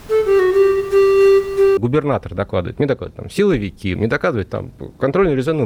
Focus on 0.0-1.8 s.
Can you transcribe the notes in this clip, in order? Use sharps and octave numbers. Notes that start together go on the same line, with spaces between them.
A4
G4
F#4
G4
G4
G4